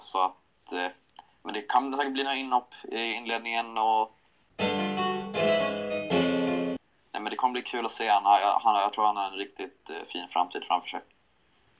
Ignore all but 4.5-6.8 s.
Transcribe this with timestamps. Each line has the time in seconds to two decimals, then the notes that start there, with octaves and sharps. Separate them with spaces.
4.59 G2 D3 G3 D#4
4.78 F4
4.97 F#4
5.34 G#2 E3 G#3 F4
5.47 E4
5.60 C#4
5.91 D#4
6.10 F2 C#3 F3 G#3
6.47 F4